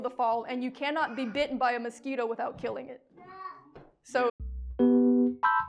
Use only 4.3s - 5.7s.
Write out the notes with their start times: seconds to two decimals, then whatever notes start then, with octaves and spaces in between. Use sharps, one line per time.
4.40 B1
4.79 B3 G4 B4
5.43 A5 B5 C6 E6 G6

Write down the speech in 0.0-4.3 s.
the fall, and you cannot be bitten by a mosquito without killing it. So